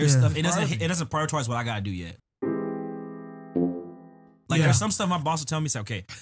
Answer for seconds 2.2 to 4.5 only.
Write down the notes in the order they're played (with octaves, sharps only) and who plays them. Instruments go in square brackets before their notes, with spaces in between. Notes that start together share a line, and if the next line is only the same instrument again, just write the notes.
[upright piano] E3 G#3 C4 G4
[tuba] F2